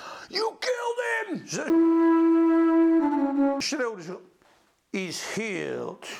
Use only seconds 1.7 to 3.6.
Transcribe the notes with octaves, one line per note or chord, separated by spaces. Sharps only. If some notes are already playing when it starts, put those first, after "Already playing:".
Already playing: E4
D4
D4
C#4
C#4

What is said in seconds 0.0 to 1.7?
you killed him!